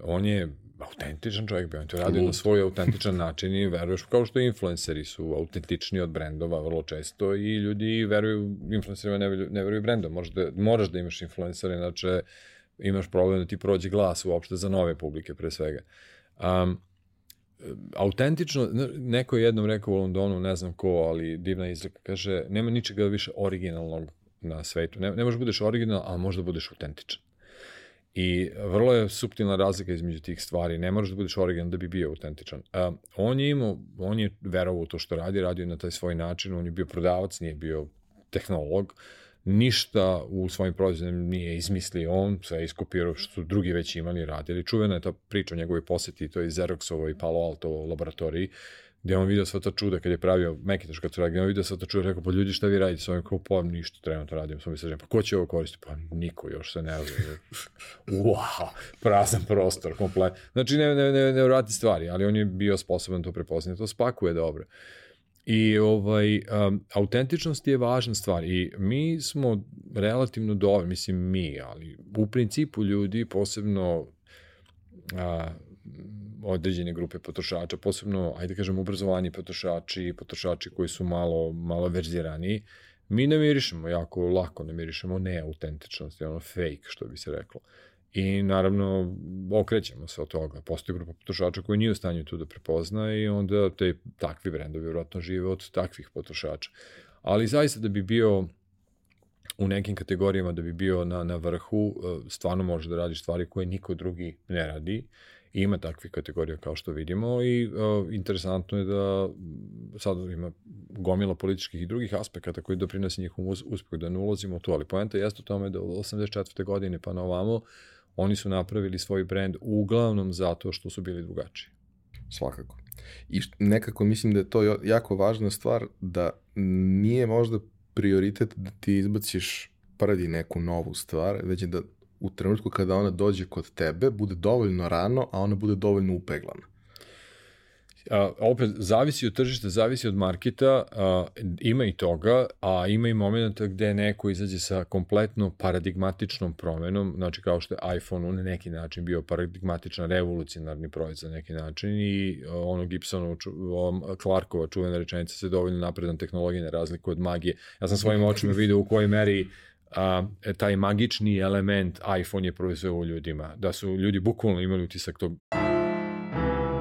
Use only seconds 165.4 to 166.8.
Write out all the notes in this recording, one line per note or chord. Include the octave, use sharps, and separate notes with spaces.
G#2 F3 E5
C#2 C3 E3